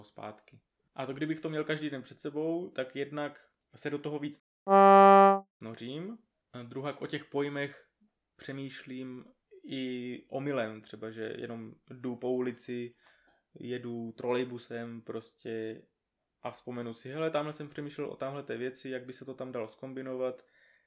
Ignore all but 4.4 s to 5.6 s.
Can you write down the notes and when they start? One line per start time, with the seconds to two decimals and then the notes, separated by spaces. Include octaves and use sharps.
4.69 G3